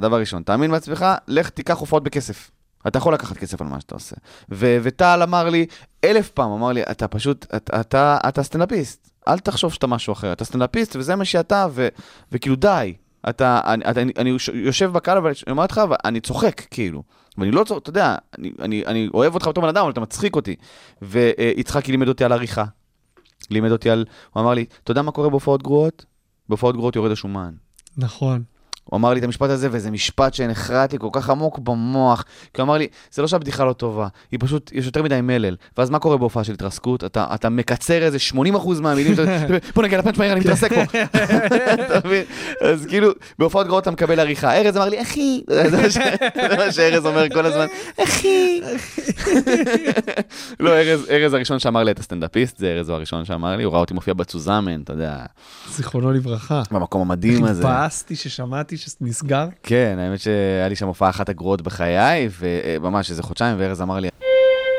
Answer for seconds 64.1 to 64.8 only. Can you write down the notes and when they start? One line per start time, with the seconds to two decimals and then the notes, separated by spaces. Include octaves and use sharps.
64.23 C5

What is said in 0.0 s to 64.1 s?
דבר ראשון, תאמין בעצמך, לך תיקח הופעות בכסף. אתה יכול לקחת כסף על מה שאתה עושה. ו- וטל אמר לי, אלף פעם, אמר לי, אתה פשוט, אתה, אתה, אתה סטנדאפיסט, אל תחשוב שאתה משהו אחר, אתה סטנדאפיסט וזה מה שאתה, ו- וכאילו די. אתה, אני, אתה, אני, אני יושב בקהל ואני אומר לך, ואני צוחק, כאילו. ואני לא צוחק, אתה יודע, אני, אני, אני אוהב אותך בתור בן אדם, אבל אתה מצחיק אותי. ויצחקי לימד אותי על עריכה. לימד אותי על, הוא אמר לי, אתה יודע מה קורה בהופעות גרועות? בהופעות גרועות יורד השומן. נכון. הוא אמר לי את המשפט הזה, וזה משפט שנחרט לי כל כך עמוק במוח. כי הוא אמר לי, זה לא שהבדיחה לא טובה, היא פשוט, יש יותר מדי מלל. ואז מה קורה בהופעה של התרסקות? אתה, אתה מקצר איזה 80% מהמילים, בוא נגיע לפאנץ' מהיר, אני מתרסק פה. אתה מבין? אז כאילו, בהופעות גרועות אתה מקבל עריכה. ארז אמר לי, אחי, זה מה שארז אומר כל הזמן, אחי. לא, ארז, הראשון שאמר לי, אתה סטנדאפיסט, זה ארז הוא הראשון שאמר לי, הוא ראה אותי מופיע בצוזמן, אתה יודע, זכרונו לברכה. במקום המדהים הזה. התבאסתי ששמעתי שנסגר. כן, האמת שהיה לי שם הופעה אחת הגרועות בחיי, וממש איזה חודשיים, וארז אמר לי,